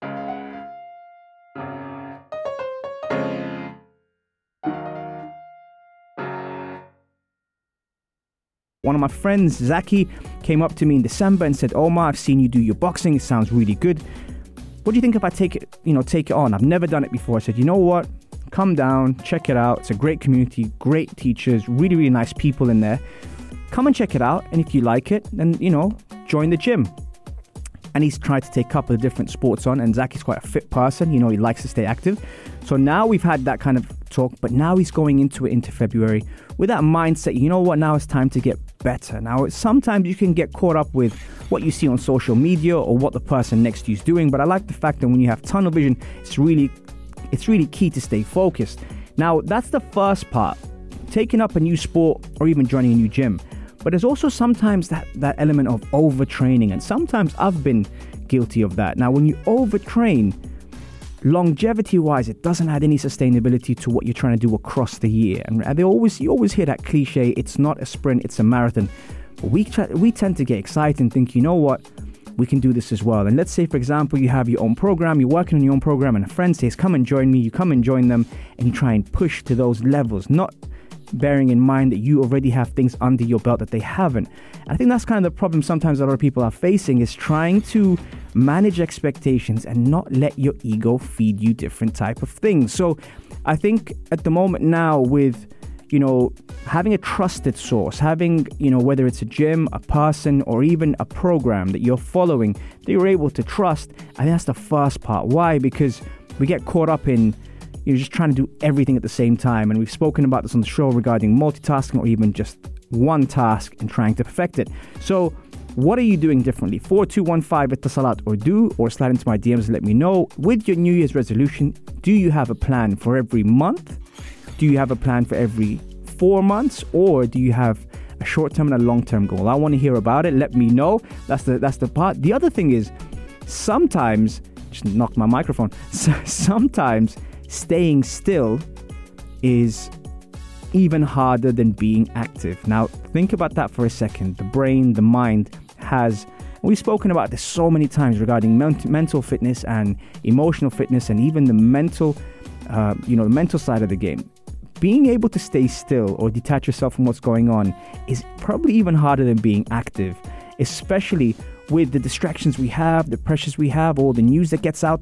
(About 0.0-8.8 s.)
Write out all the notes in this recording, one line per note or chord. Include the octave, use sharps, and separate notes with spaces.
C#2 C#3 G#3 F5
F5
F#5
F5
G#1 F#2 C#3
D#5
C#5
C5
C#5
D#5
F2 C#3 F3 G#3 C#5
D#2 D#3 F#3 F#5
F5
D#5
F5
F#1 F#2 C#3 F#3